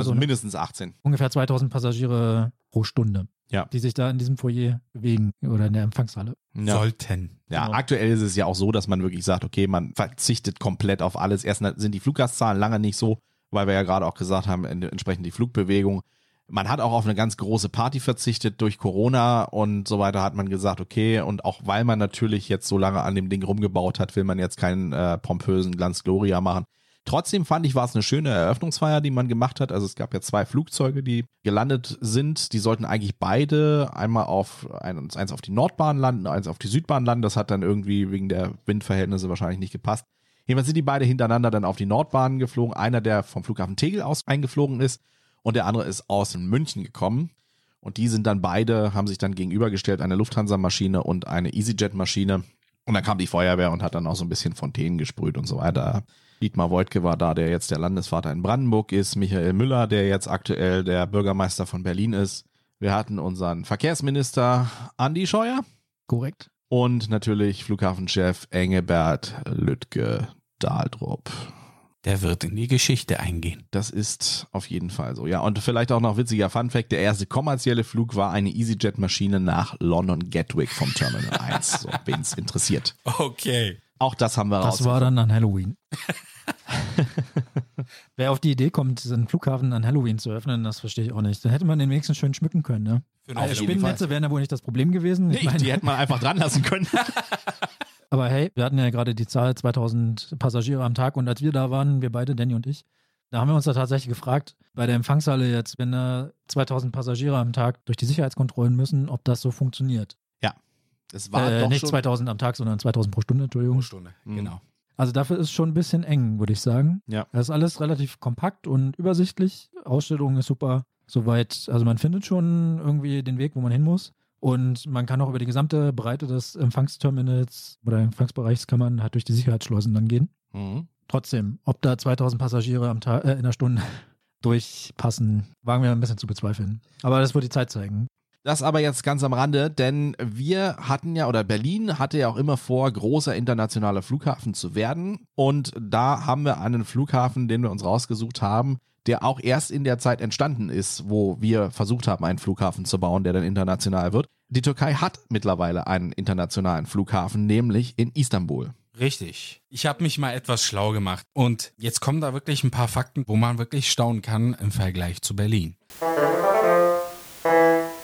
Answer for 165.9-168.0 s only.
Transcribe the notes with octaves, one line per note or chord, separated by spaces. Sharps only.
E3
D3
E3
F3
G3
A3
F3
E3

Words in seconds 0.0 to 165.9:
also so, ne? mindestens 18. Ungefähr 2000 Passagiere pro Stunde, Ja. die sich da in diesem Foyer bewegen oder in der Empfangshalle. Ja. Sollten. Ja, Genau. aktuell ist es ja auch so, dass man wirklich sagt, okay, man verzichtet komplett auf alles. Erstens sind die Fluggastzahlen lange nicht so, weil wir ja gerade auch gesagt haben, en- entsprechend die Flugbewegung. Man hat auch auf eine ganz große Party verzichtet durch Corona und so weiter hat man gesagt, okay, und auch weil man natürlich jetzt so lange an dem Ding rumgebaut hat, will man jetzt keinen äh, pompösen Glanz Gloria machen. Trotzdem fand ich, war es eine schöne Eröffnungsfeier, die man gemacht hat. Also es gab ja zwei Flugzeuge, die gelandet sind. Die sollten eigentlich beide einmal auf eins, eins auf die Nordbahn landen, eins auf die Südbahn landen. Das hat dann irgendwie wegen der Windverhältnisse wahrscheinlich nicht gepasst. Jedenfalls sind die beide hintereinander dann auf die Nordbahn geflogen. Einer, der vom Flughafen Tegel aus eingeflogen ist und der andere ist aus München gekommen. Und die sind dann beide, haben sich dann gegenübergestellt, eine Lufthansa-Maschine und eine EasyJet-Maschine. Und dann kam die Feuerwehr und hat dann auch so ein bisschen Fontänen gesprüht und so weiter. Dietmar Woidke war da, der jetzt der Landesvater in Brandenburg ist. Michael Müller, der jetzt aktuell der Bürgermeister von Berlin ist. Wir hatten unseren Verkehrsminister Andi Scheuer Korrekt. und natürlich Flughafenchef Engelbert Lüttke Dahldrup. Der wird in die Geschichte eingehen. Das ist auf jeden Fall so. Ja, und vielleicht auch noch witziger Funfact. Der erste kommerzielle Flug war eine EasyJet-Maschine nach London Gatwick vom Terminal 1. So, wen's interessiert. Okay. Auch das haben wir Das war dann an Halloween. Wer auf die Idee kommt, diesen Flughafen an Halloween zu öffnen, das verstehe ich auch nicht. Dann hätte man den wenigstens schön schmücken können, ne? Für Also Spinnennetze wären ja wohl nicht das Problem gewesen. Ich Nee, meine, die hätten wir einfach dran lassen können. aber hey, wir hatten ja gerade die Zahl 2000 Passagiere am Tag und als wir da waren, wir beide, Danny und ich, da haben wir uns da tatsächlich gefragt, bei der Empfangshalle jetzt, wenn da 2000 Passagiere am Tag durch die Sicherheitskontrollen müssen, ob das so funktioniert. Es war äh, doch nicht schon, 2000 am Tag, sondern 2000 pro Stunde, Entschuldigung. Pro Stunde. Mhm. Genau. Also dafür ist schon ein bisschen eng, würde ich sagen. Ja. Das ist alles relativ kompakt und übersichtlich. Ausstellung ist super. Soweit, also man findet schon irgendwie den Weg, wo man hin muss. Und man kann auch über die gesamte Breite des Empfangsterminals oder Empfangsbereichs kann man halt durch die Sicherheitsschleusen dann gehen. Mhm. Trotzdem, ob da 2000 Passagiere am Tag, äh, in der Stunde durchpassen, wagen wir ein bisschen zu bezweifeln. Aber das wird die Zeit zeigen. Das aber jetzt ganz am Rande, denn wir hatten ja, oder Berlin hatte ja auch immer vor, großer internationaler Flughafen zu werden. Und da haben wir einen Flughafen, den wir uns rausgesucht haben, der auch erst in der Zeit entstanden ist, wo wir versucht haben, einen Flughafen zu bauen, der dann international wird. Die Türkei hat mittlerweile einen internationalen Flughafen, nämlich in Istanbul. Richtig. Ich habe mich mal etwas schlau gemacht. Und jetzt kommen da wirklich ein paar Fakten, wo man wirklich staunen kann im Vergleich zu Berlin.